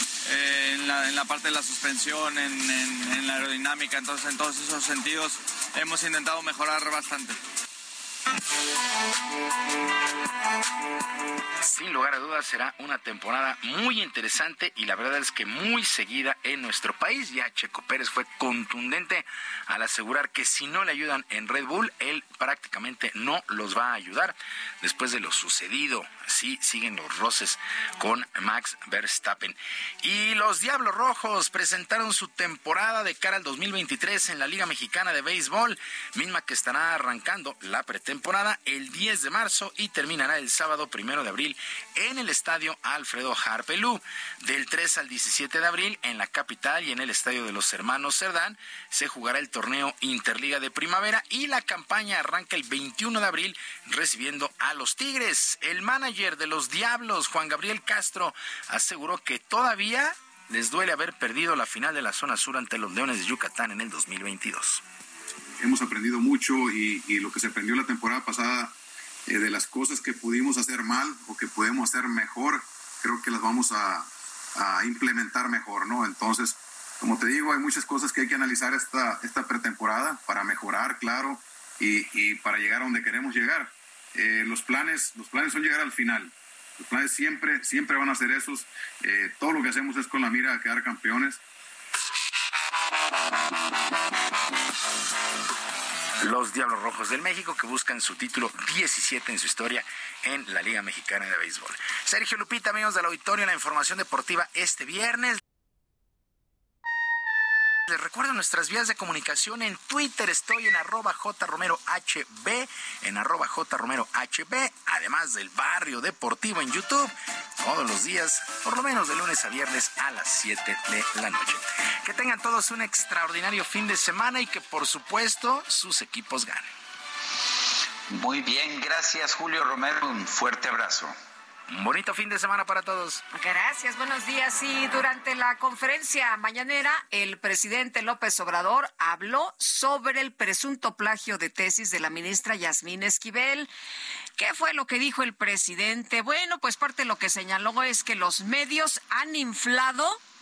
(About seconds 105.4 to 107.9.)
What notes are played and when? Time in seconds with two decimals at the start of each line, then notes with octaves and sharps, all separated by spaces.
106.85 A#5
107.26 A5